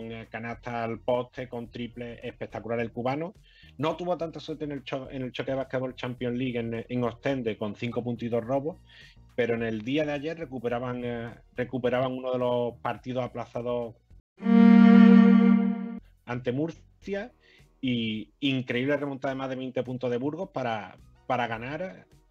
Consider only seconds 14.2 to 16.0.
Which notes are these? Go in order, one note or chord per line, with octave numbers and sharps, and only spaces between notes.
G3 A#3